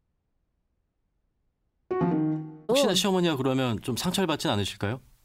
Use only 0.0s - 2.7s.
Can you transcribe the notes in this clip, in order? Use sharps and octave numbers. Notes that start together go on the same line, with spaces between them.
F#4
F3
D#3